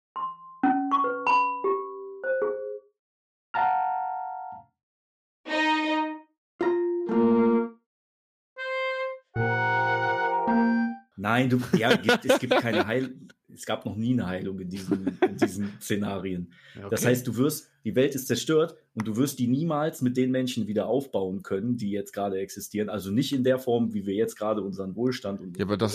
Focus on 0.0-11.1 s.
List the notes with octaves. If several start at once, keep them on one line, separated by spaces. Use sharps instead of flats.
C6
C#4
C#6
B4
B5
G4
C5
G#4
F5 F#5 A5 A#5 F6
D#4 D#5
F4 A#5
A3 A#3 F4
C5
A#2 F3 G4 A#4 F#5
A#3 G5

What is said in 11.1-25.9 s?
Nein, du, ja, gibt, es gibt keine Heilung. Es gab noch nie eine Heilung in diesen, in diesen Szenarien. Ja, Das okay. heißt, du wirst, die Welt ist zerstört und du wirst die niemals mit den Menschen wieder aufbauen können, die jetzt gerade existieren. Also nicht in der Form, wie wir jetzt gerade unseren Wohlstand und Ja, aber das